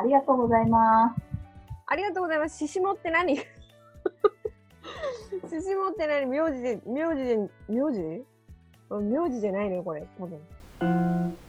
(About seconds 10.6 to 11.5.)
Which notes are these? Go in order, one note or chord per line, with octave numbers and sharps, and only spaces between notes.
F3 E4 F4 C5 F#5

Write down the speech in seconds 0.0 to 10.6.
ありがとうございます。ありがとうございます。ししもって何？ししもって何？名字で、名字で、名字？名字じゃないのよ、これ。多分。